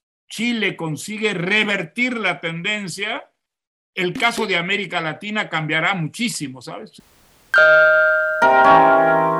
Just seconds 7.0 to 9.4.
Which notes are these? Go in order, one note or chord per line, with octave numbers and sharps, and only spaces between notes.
D#5 F6 G6
C3 A#4
E3 C4 C#4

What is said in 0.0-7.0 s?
Chile consigue revertir la tendencia, el caso de América Latina cambiará muchísimo, ¿sabes?